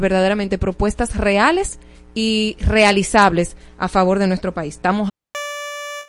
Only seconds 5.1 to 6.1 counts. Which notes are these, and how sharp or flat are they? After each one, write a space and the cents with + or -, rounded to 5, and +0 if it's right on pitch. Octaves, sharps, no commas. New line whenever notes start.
D5 -15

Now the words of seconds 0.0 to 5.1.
verdaderamente propuestas reales y realizables a favor de nuestro país. Estamos